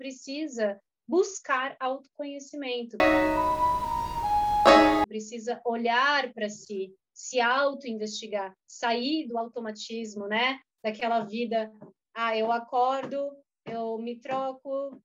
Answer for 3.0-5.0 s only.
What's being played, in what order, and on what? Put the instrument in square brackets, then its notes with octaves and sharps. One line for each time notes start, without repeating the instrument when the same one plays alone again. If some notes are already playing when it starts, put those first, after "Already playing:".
Already playing: [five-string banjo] D#4 F#4 C#5 E5
[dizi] A#5
B5
B5
B5
A#5
G#5
[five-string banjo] D#4 G#4 C#5 E5